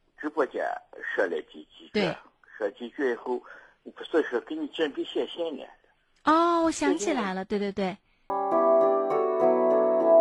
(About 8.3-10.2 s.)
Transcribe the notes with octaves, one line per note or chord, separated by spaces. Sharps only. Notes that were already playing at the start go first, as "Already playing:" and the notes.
Already playing: G3 C#4
B3 E4 G4 C#5
D4 G4 D5
D4 F#4 A4 C#5
F#3 B3 E4 B4
D4 A4 C#5
C#4 E4 A4 E5